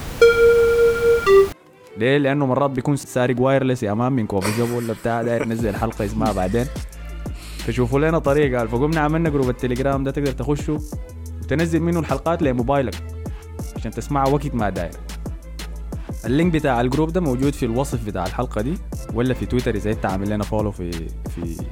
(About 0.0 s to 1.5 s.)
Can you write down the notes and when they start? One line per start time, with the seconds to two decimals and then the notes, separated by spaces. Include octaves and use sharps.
0.22 A#4
1.26 G4